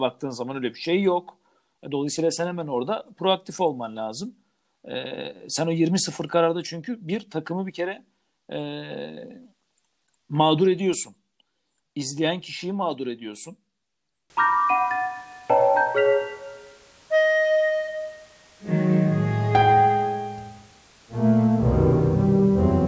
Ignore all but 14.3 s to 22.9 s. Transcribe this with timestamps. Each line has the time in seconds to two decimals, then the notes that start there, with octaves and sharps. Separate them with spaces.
14.37 A#5 B5 D6 F6 G6 A#6
14.69 F#5 B5 D#7
14.91 A6
15.49 B4 C#5 D#5 G5 A5 A#5
15.76 A#5 G6
15.95 G#4 C#5 F6 B6 F7
17.11 D#5
18.64 D#3 F#3 G#3
19.07 A2 G#3 G#4
19.55 G5
21.13 A#2 A3 A#3
21.60 C2 F#2 B2 D#3 G3
22.12 G3
22.56 F#1 E2 F#3 C4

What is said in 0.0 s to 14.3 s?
baktığın zaman öyle bir şey yok. E, dolayısıyla sen hemen orada proaktif olman lazım. E, sen o 20-0 kararda çünkü bir takımı bir kere e, mağdur ediyorsun. İzleyen kişiyi mağdur ediyorsun.